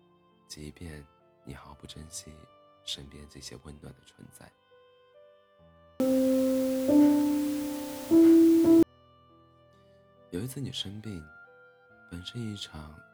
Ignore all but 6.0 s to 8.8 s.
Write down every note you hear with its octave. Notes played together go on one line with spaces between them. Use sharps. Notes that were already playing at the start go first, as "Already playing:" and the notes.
Already playing: C4
D4
E4
E4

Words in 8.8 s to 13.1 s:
有一次你生病，本是一场